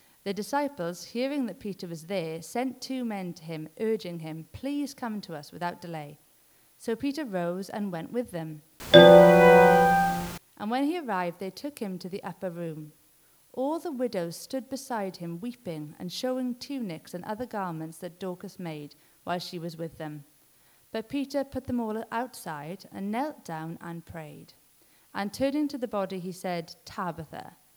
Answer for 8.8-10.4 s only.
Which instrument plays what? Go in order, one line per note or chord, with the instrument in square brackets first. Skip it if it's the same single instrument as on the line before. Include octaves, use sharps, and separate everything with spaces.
[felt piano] F3 [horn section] F#3 B4 [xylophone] D5 [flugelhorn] G5